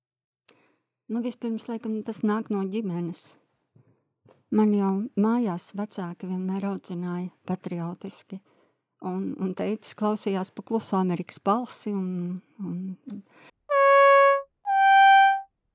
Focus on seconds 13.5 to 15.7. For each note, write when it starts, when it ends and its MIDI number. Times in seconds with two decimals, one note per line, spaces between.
13.72 14.39 73
14.68 15.40 79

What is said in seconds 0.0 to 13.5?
Nu, vispirms, laikam, tas nāk no ģimenes. Man jau mājās vecāki vienmēr audzināja patriotiski un, un teicis, klausījās pa kluso Amerikas balsi un, un